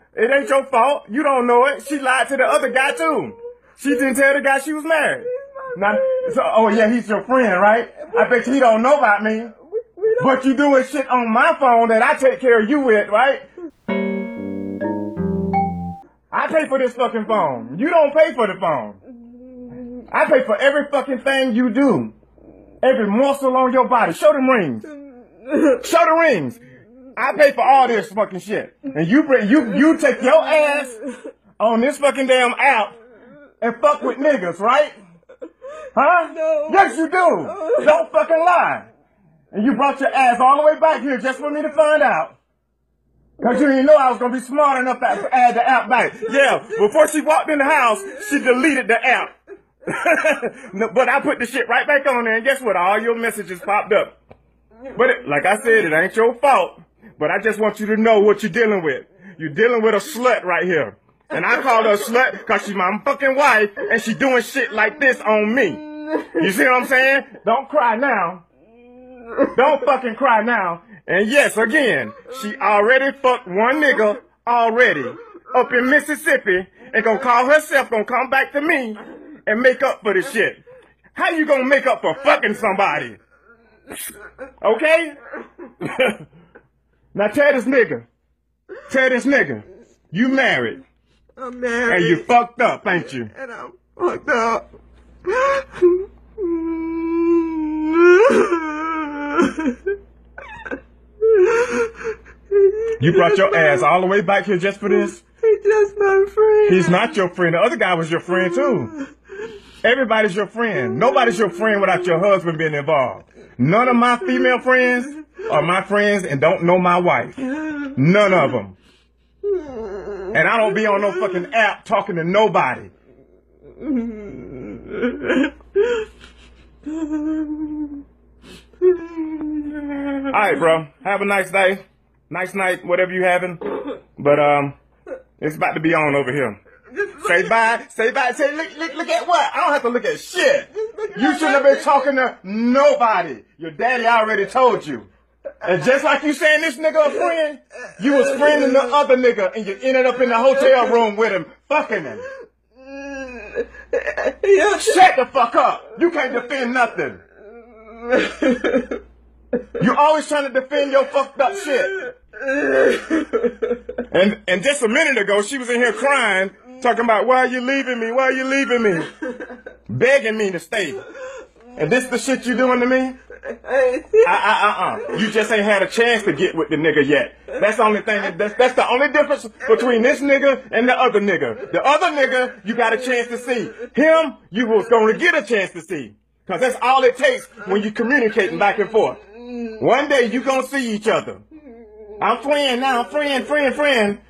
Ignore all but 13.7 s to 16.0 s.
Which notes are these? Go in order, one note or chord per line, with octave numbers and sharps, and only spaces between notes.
G3 A#3 C5 C#5 E5 B5
G2
G#2 E4 D5
F2 G3
G5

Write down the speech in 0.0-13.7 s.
It ain't your fault. You don't know it. She lied to the other guy too. She didn't tell the guy she was married. Now, so, oh yeah, he's your friend, right? I bet he don't know about me. But you doing shit on my phone that I take care of you with, right?